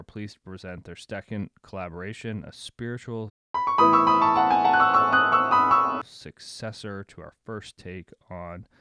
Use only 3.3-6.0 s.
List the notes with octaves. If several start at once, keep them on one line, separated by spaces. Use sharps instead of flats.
B5
C#6
A2 E3 B3 E4 B5 D#6
C#6 E6
B5 D#6
A5 C#6
F#5 A5
G#5
F#5 A5
F#6
C#6 E6
C#6 E6
D#6 F#6
C#6 E6
B5 D#6
C#6 E6